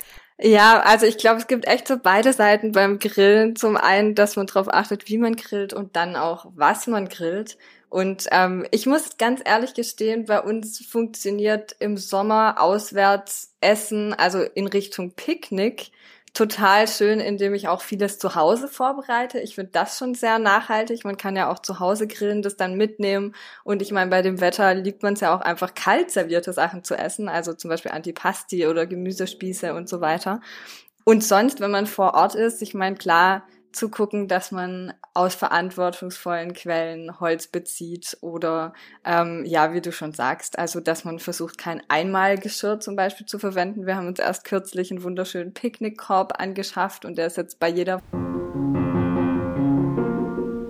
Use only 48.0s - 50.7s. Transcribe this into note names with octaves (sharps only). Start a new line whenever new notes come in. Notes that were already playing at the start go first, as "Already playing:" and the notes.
F2
F3
C#3
F2
F2
F2
F2
C#3
F3
A#3
A#3
A#3